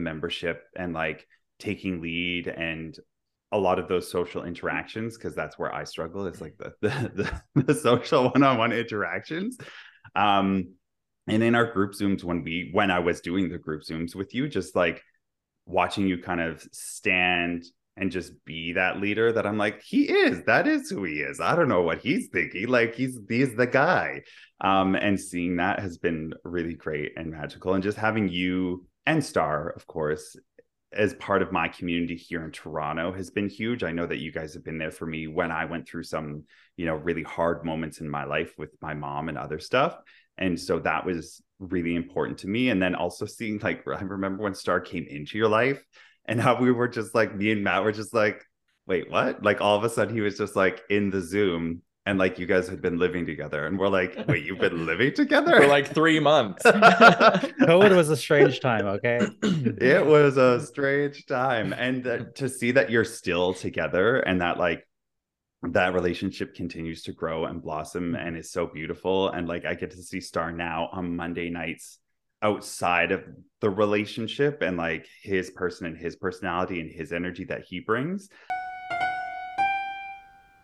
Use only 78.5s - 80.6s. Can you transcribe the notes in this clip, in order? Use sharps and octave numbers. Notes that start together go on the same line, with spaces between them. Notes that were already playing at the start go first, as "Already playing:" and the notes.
Already playing: F#5
F5
F#5
G5